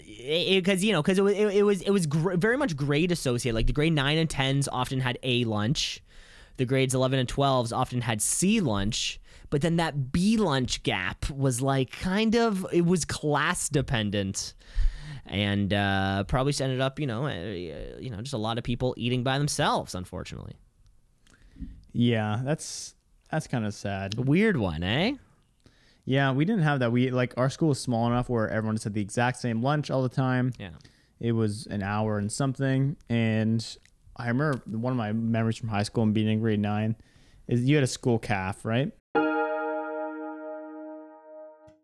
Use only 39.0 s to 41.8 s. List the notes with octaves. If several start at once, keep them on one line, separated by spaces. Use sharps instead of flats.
D#4 A#4 D#5 G#5 F6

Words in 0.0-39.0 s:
because you know because it, was- it, it was it was gr- very much grade associated like the grade nine and tens often had A lunch, the grades eleven and twelves often had C lunch, but then that B lunch gap was like kind of it was class dependent, and uh, probably ended up you know uh, you know just a lot of people eating by themselves unfortunately. Yeah, that's that's kind of sad. Weird one, eh? Yeah, we didn't have that. We like our school was small enough where everyone just had the exact same lunch all the time. Yeah. It was an hour and something, and I remember one of my memories from high school and being in grade nine is you had a school calf, right?